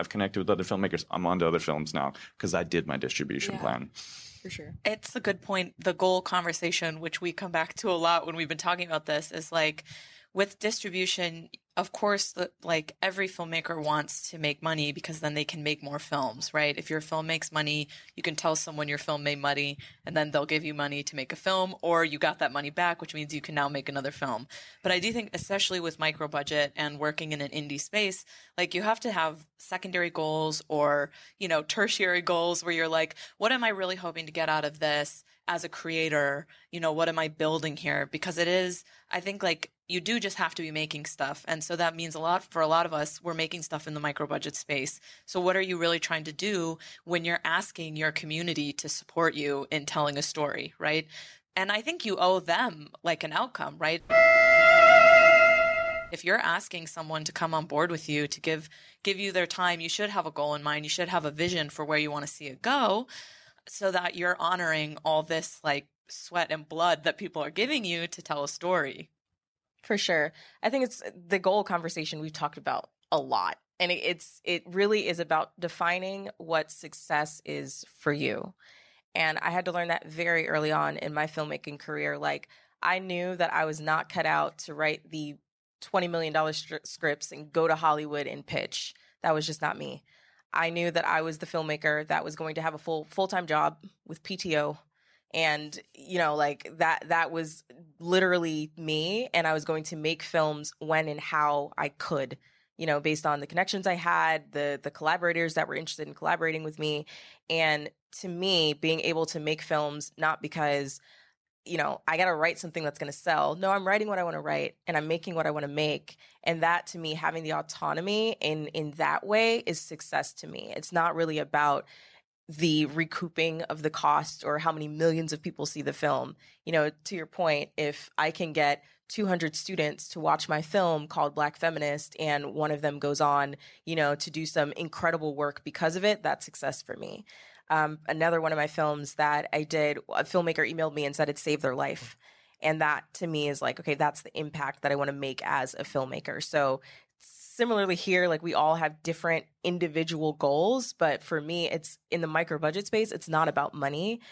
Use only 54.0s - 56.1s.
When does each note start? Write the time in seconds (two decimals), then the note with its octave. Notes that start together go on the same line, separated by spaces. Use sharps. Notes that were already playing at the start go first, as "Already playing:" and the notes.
54.11 E5 F5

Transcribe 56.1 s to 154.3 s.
If you're asking someone to come on board with you to give, give you their time, you should have a goal in mind. You should have a vision for where you want to see it go so that you're honoring all this like sweat and blood that people are giving you to tell a story. For sure. I think it's the goal conversation we've talked about a lot. And it's, it really is about defining what success is for you. And I had to learn that very early on in my filmmaking career. Like, I knew that I was not cut out to write the $20 million stri- scripts and go to Hollywood and pitch. That was just not me. I knew that I was the filmmaker that was going to have a full full-time job with PTO and you know like that that was literally me and i was going to make films when and how i could you know based on the connections i had the the collaborators that were interested in collaborating with me. And to me being able to make films not because you know i got to write something that's going to sell. No i'm writing what i want to write and i'm making what i want to make. And that to me having the autonomy in in that way is success to me. It's not really about the recouping of the cost or how many millions of people see the film. You know, to your point, if I can get 200 students to watch my film called Black Feminist and one of them goes on, you know, to do some incredible work because of it, that's success for me. Um, another one of my films that I did, a filmmaker emailed me and said it saved their life. And that to me is like, okay, that's the impact that I want to make as a filmmaker. So similarly here, like we all have different individual goals, but for me, it's in the micro budget space. It's not about money.